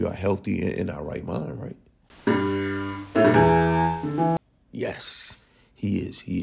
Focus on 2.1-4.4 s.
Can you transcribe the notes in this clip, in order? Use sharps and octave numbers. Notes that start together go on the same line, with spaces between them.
G2 G3
A2 A3
G2 G3
E2 E3
D3
E3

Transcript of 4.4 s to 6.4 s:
Yes, He is. He